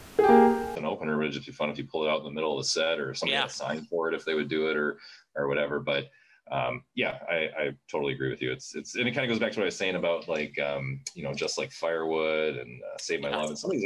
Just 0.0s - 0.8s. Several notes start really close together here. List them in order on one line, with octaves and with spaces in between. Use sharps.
G#4 G4 A#3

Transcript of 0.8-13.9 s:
an opener, but it'd just be fun if you pull it out in the middle of the set, or somebody yeah. signed for it if they would do it, or or whatever. But um, yeah, I, I, totally agree with you. It's it's and it kind of goes back to what I was saying about like um, you know just like Firewood and uh, Save My Love and some of these